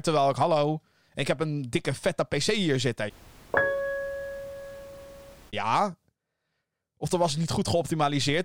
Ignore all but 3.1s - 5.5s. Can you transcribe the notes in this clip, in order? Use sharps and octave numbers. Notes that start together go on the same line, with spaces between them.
C#5 G#6